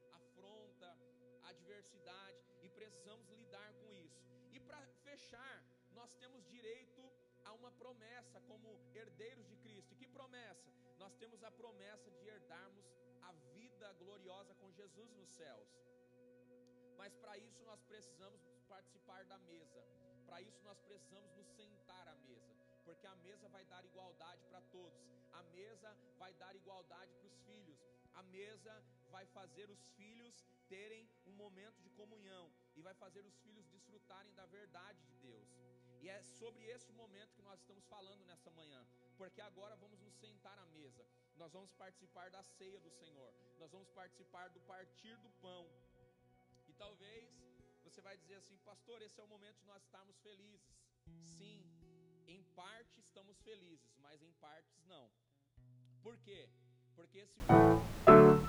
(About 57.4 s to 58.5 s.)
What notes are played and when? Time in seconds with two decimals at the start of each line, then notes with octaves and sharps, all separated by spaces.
57.49 A2 E3 A3 F#5
58.07 D3 F#3 A3 E5 E6